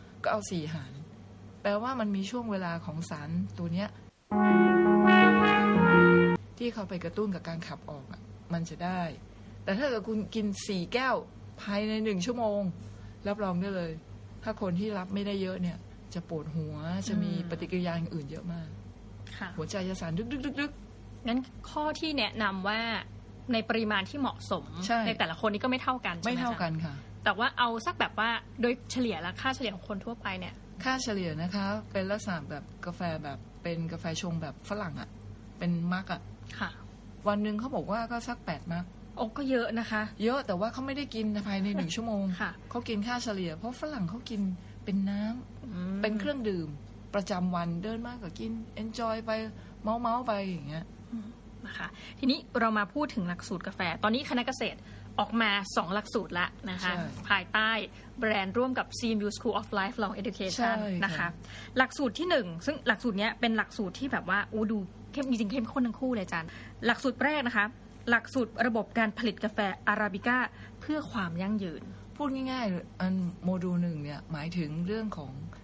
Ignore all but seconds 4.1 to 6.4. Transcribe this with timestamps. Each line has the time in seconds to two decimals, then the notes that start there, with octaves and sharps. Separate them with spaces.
4.31 G#3 F#4
4.50 F3
4.68 F3
4.85 G#3
5.03 G#3 F#4
5.21 D#3
5.39 D#3 G#4
5.57 G#3
5.75 F2 A#4
5.93 F3